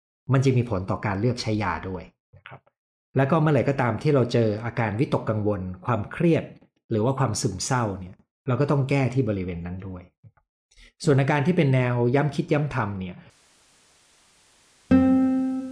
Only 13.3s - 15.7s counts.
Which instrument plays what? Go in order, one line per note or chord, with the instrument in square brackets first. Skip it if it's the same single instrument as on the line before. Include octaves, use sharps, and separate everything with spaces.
[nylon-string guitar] C4